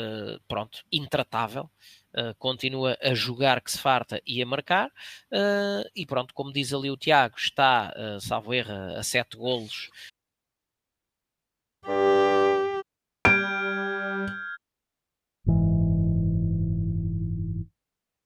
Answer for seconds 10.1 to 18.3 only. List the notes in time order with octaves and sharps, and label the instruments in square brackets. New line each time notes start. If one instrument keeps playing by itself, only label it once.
[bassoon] G2 [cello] G4
[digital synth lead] G3 [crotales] F6 G6 G#6 [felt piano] D7
[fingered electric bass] F#1 G#2 E3